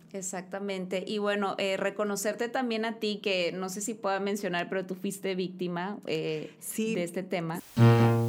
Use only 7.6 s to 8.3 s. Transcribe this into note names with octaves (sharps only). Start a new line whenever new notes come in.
A#2